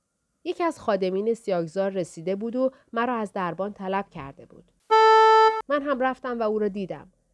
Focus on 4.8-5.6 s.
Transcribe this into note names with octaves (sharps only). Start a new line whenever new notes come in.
A4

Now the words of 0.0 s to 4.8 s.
یکی از خادمین سیاگزار رسیده بود و مرا از دربان طلب کرده بود.